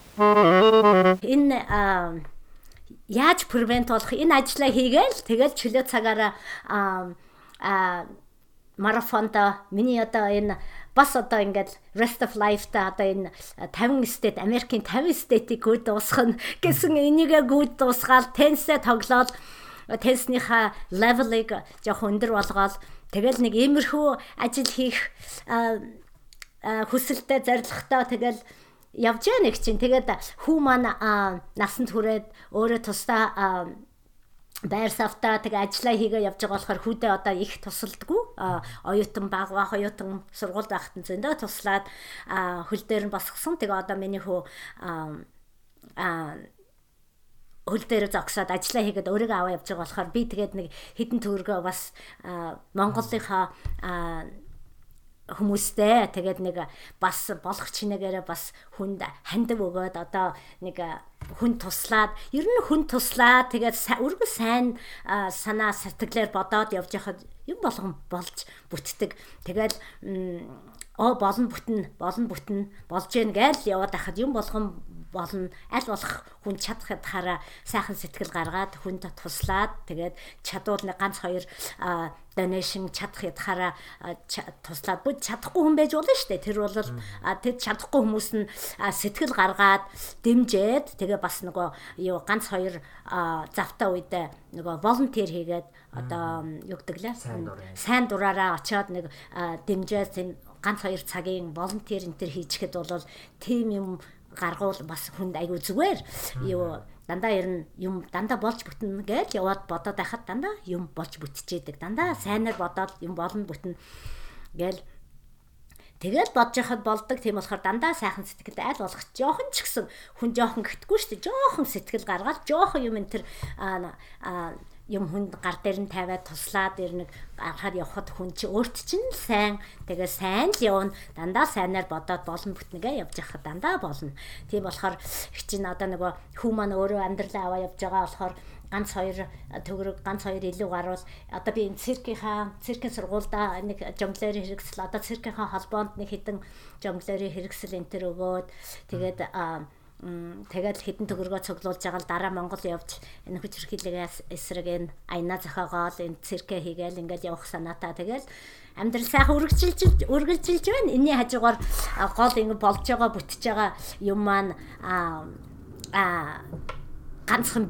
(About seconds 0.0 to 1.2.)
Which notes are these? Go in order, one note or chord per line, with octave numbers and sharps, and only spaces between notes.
G#3
G#3
E3
F#3
A3
A3
G#3
F#3
F#3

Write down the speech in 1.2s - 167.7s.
энэ яаж превент болох? Энэ ажлаа хийгээл тэгэл чөлөө цагаараа а марафонда миний одоо энэ бас одоо ингээд rest of life та одоо энэ 50 state Америкийн 50 state-ийг гүйд дуусгах гэсэн энийгээ гүйд дуусгаад тенсээ тоглоод тенснийхаа левелыг жоох өндөр болгоод тэгэл нэг иймэрхүү ажил хийх хүсэлтэй зоригтой. Тэгэл явж яа нэг чинь. Тэгээд хүү маань насанд хүрээд өөрөө тусдаа байр савтаа тэгээ ажиллаа хийгээ явж байгаа болохоор хүүдээ одоо их тусалдгүй оюутан баг бах оюутан сургууль байхад нь зөндөө туслаад хөл дээр нь босгосон. Тэгээ одоо миний хүү хөл дээр зогсоод ажиллаа хийгээд өөрийгөө аваа явж байгаа болохоор би тэгээд нэг хідэн төгрөгөө бас Монголынхаа хүмүүстэй тэгээд нэг бас болох чинээгээр бас хүнд хандив өгөөд одоо нэг хүн туслаад ер нь хүн туслаад тэгээд өргө сайн санаа сэтгэлээр бодоод явж яхад юм болгон болж бүтдэг. Тэгээд оо болон бүтэн болон бүтэн болж гэн гээл яваад хахад юм болгон болно. Аль болох хүн чадах ядахаараа сайхан сэтгэл гаргаад хүнд туслаад тэгээд чадвал нэг ганц хоёр donation чадах ядахаараа туслаад. Бүгд чадахгүй хүн байж болно шүү дээ тэр бол тэр чадахгүй хүмүүс нь сэтгэл гаргаад дэмжээд тэгээ бас нөгөө юу ганц хоёр завтаа үедээ нөгөө волонтер хийгээд одоо юу гэдэг лээ? Сайн дураараа очиод нэг дэмжээд ганц хоёр цагийн волонтер энэ төр хийчихэд бол тийм юм гаргуул бас хүнд айгүй зүгээр. Юу дандаа ер нь юм дандаа болж бүтнэ гэж яваад бодоод байхад дандаа юм болж бүтчихэдэг дандаа сайнаар бодоод юм болно бүтнэ гээл Тэгээд бодож яхад болдог. Тийм болохоор дандаа сайхан сэтгэл айл болох жоохон ч гэсэн хүн жоохон гэтггүй шүү дээ. Жоохон сэтгэл гаргаад жоохон юм энэ тэр юм хүнд гар дээр нь тавиад туслаад ер нэг гарахаар явхад хүн чи өөрт чинь сайн. Тэгээ сайн л явна. Дандаа сайнаар бодоод болон бүтнэгээ явж явахад дандаа болно. Тийм болохоор их чинь одоо нөгөө хүү маань өөрөө амьдралаа аваа явж байгаа болохоор ганц хоёр төгрөг ганц хоёр илүү гарвал одоо би энэ циркийнхаа циркийн сургуульда нэг жонглерийн хэрэгсэл одоо циркийнхаа холбоонд нэг хідэн жонглерийн хэрэгсэл энэ төр өгөөд тэгээд тэгэл хідэн төгрөгөө цуглуулж байгаа л дараа Монгол явж энэ хүчирхийлэгээс эсрэг энэ аяна зохиогоол энэ циркэ хийгээл ингээд явах санаатай тэгэл амьдрал сайхан үргэлжилж үргэлжилж байна. Энийний хажуугаар гол ингэ болж байгаа бүтэж байгаа юм маань а ганцхан